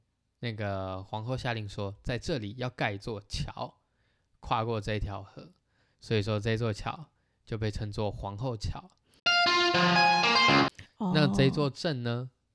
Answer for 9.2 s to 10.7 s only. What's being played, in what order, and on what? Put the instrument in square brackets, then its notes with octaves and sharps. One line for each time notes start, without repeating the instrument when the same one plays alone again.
[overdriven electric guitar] F5
F4
F3
G#5
A#3
C5
C#2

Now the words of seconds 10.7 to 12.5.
哦那这座镇呢，